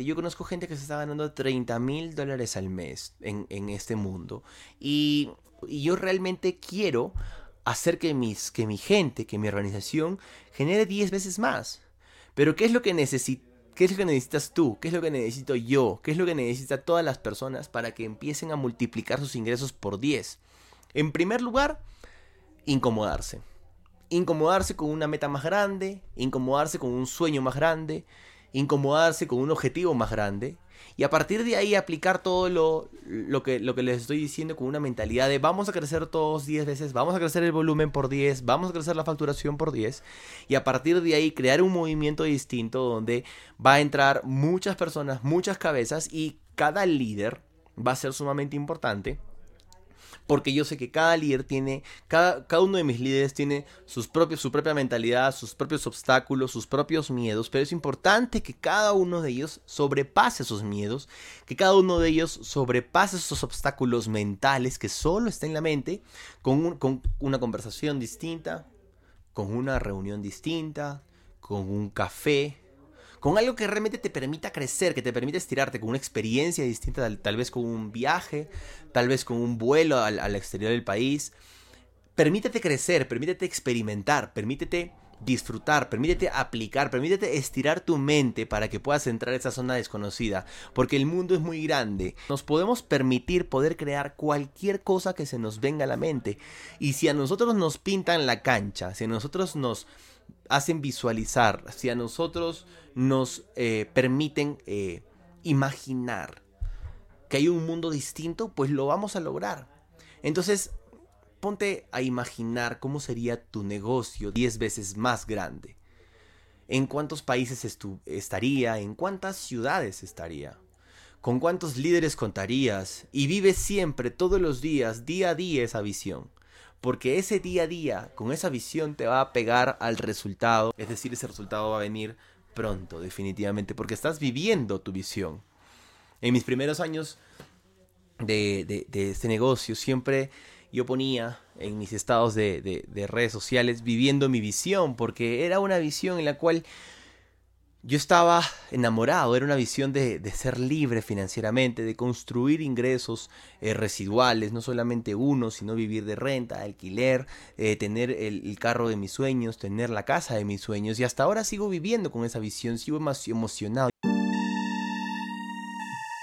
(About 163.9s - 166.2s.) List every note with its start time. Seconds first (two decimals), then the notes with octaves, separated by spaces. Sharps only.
164.03 G3 A#3 D4 A5
164.33 A#5
164.62 A#5
165.79 A5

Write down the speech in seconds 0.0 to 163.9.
Yo conozco gente que se está ganando 30 mil dólares al mes en, en este mundo. Y, y, yo realmente quiero hacer que, mis, que mi gente, que mi organización genere 10 veces más. Pero ¿qué es lo que necesito? ¿Qué es lo que necesitas tú? ¿Qué es lo que necesito yo? ¿Qué es lo que necesitan todas las personas para que empiecen a multiplicar sus ingresos por 10? En primer lugar, incomodarse. Incomodarse con una meta más grande, incomodarse con un sueño más grande, incomodarse con un objetivo más grande y a partir de ahí aplicar todo lo, lo, que, lo que les estoy diciendo con una mentalidad de vamos a crecer todos 10 veces, vamos a crecer el volumen por 10, vamos a crecer la facturación por 10 y a partir de ahí crear un movimiento distinto donde va a entrar muchas personas, muchas cabezas y cada líder va a ser sumamente importante porque yo sé que cada líder tiene, cada, cada uno de mis líderes tiene sus propios, su propia mentalidad, sus propios obstáculos, sus propios miedos, pero es importante que cada uno de ellos sobrepase esos miedos, que cada uno de ellos sobrepase esos obstáculos mentales que solo está en la mente, con, con una conversación distinta, con una reunión distinta, con un café, con algo que realmente te permita crecer, que te permita estirarte, con una experiencia distinta, tal, vez con un viaje, tal vez con un vuelo al, exterior del país. Permítete crecer, permítete experimentar, permítete disfrutar, permítete aplicar, permítete estirar tu mente para que puedas entrar a esa zona desconocida, porque el mundo es muy grande. Nos podemos permitir poder crear cualquier cosa que se nos venga a la mente. Y si a nosotros nos pintan la cancha, si a nosotros nos hacen visualizar, si a nosotros nos eh, permiten eh, imaginar que hay un mundo distinto, pues lo vamos a lograr. Entonces, ponte a imaginar cómo sería tu negocio 10 veces más grande. ¿En cuántos países estaría? ¿En cuántas ciudades estaría? ¿Con cuántos líderes contarías? Y vive siempre, todos los días, día a día esa visión. Porque ese día a día, con esa visión, te va a pegar al resultado. Es decir, ese resultado va a venir pronto, definitivamente, porque estás viviendo tu visión. En mis primeros años de, este negocio, siempre yo ponía en mis estados de, de redes sociales viviendo mi visión, porque era una visión en la cual yo estaba enamorado, era una visión de, ser libre financieramente, de construir ingresos eh, residuales, no solamente uno, sino vivir de renta, alquiler, eh, tener el, carro de mis sueños, tener la casa de mis sueños. Y hasta ahora sigo viviendo con esa visión, sigo más emocionado.